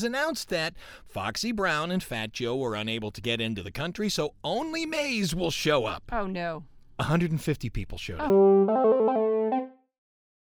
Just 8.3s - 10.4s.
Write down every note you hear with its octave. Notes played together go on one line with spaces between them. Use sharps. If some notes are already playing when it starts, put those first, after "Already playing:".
Already playing: G3
A3
C4
A3
C4
A3
C4
A3
C4